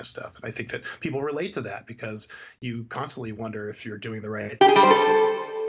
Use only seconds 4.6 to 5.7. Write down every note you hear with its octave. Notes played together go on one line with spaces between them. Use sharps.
G4
G#4
G3
C5
A4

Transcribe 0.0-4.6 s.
of stuff. And i think that people relate to that because you constantly wonder if you're doing the right